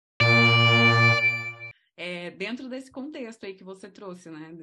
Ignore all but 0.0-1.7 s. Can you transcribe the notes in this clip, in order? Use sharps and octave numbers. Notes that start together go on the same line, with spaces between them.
A#2 D5 D7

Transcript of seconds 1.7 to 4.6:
é, dentro desse contexto aí que você trouxe, né?